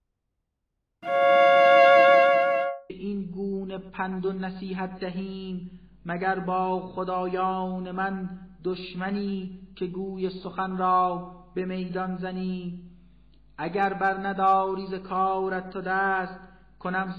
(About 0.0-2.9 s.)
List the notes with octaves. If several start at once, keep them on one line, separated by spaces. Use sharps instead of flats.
C#5 F5